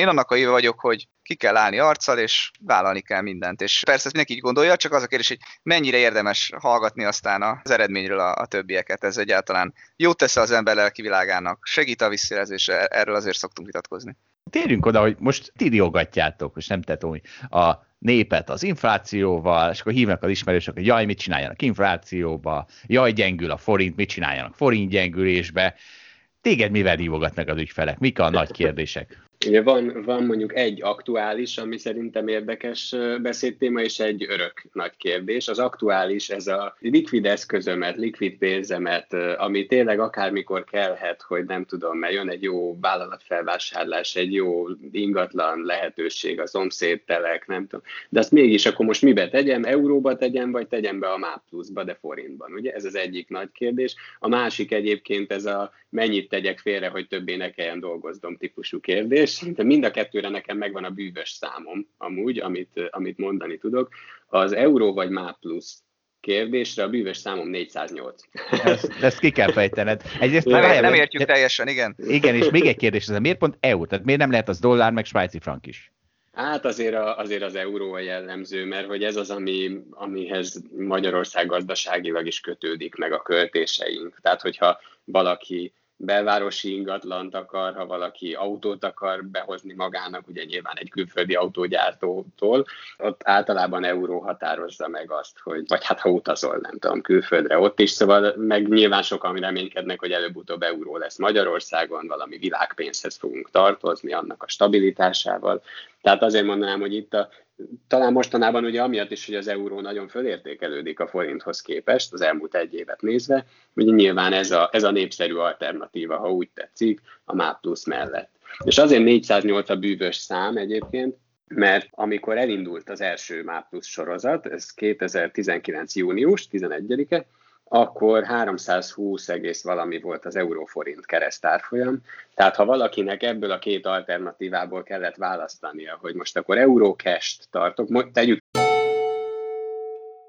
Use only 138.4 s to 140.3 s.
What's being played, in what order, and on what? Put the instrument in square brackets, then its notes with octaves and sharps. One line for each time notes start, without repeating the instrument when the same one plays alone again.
[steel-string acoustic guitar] A4 F#5